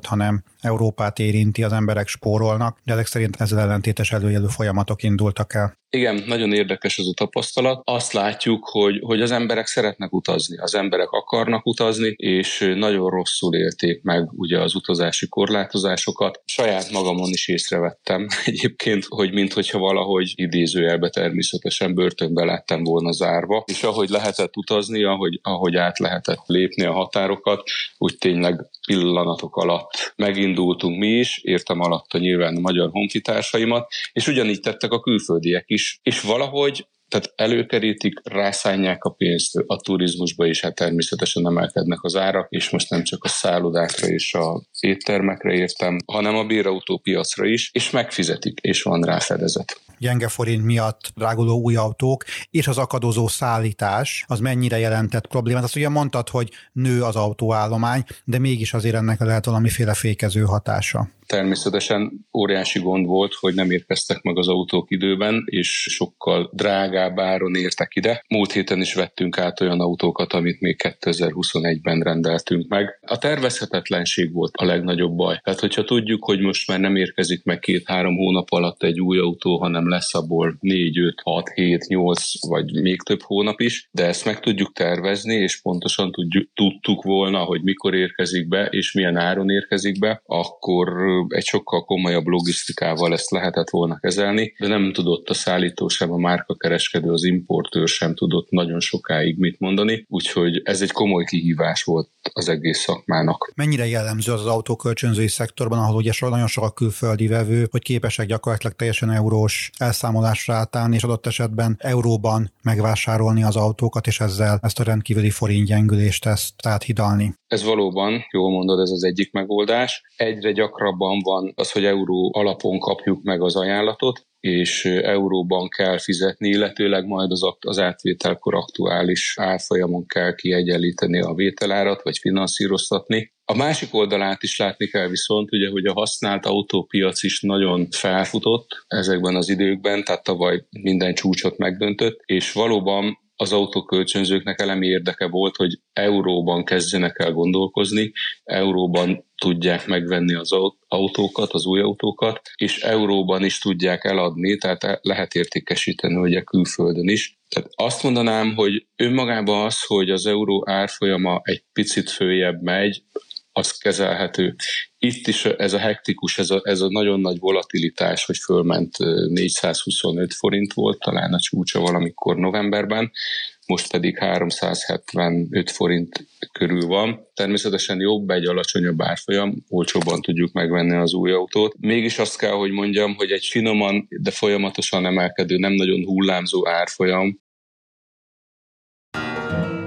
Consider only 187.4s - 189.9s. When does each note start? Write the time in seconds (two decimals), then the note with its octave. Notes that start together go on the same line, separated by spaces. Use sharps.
189.14 D#2 B2 F6
189.36 A#4
189.49 F2 G#2 E3
189.63 E4